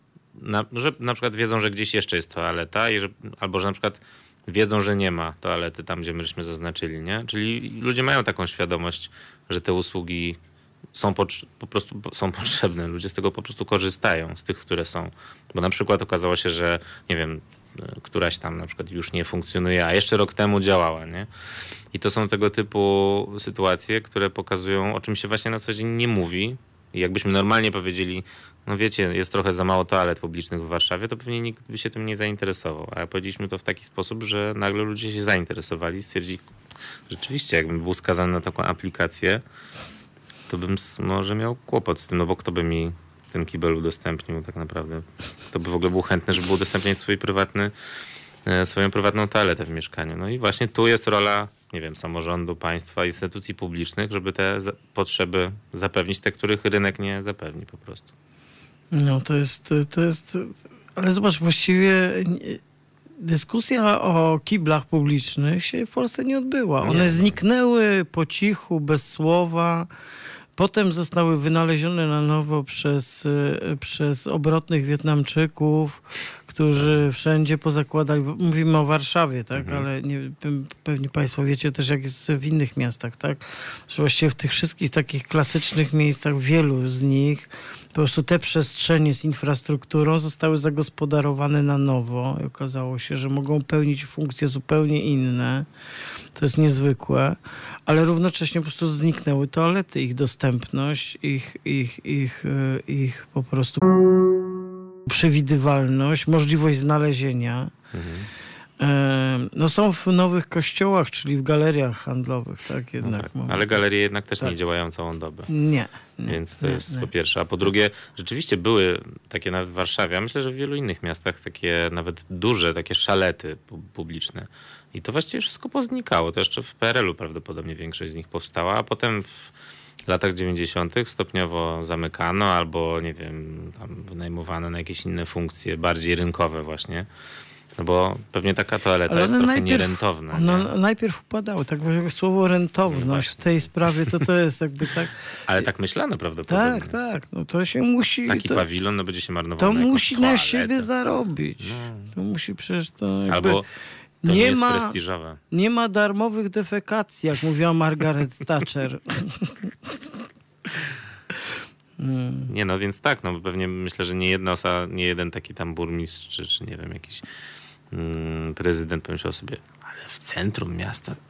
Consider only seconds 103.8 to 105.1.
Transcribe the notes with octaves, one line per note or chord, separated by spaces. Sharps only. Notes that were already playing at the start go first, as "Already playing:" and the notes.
F#3